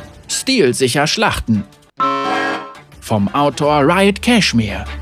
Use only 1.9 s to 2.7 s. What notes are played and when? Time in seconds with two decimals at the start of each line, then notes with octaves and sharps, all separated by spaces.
2.00 C#3 C6 E6
2.24 G2 A#3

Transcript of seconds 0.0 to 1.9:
Stilsicher Schlachten.